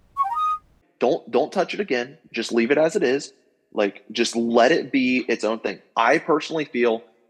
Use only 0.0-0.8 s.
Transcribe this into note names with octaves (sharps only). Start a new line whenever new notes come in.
C#6
G5
A#5
D#6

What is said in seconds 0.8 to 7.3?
Don't don't touch it again. Just leave it as it is. Like just let it be its own thing. I personally feel